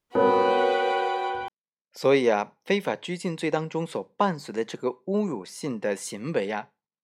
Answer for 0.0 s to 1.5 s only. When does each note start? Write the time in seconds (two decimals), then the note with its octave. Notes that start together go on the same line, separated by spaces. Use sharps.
0.15 B3 F#4 A#4 B4 C#5 G5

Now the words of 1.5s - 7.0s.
所以啊，非法拘禁罪当中所伴随的这个侮辱性的行为啊，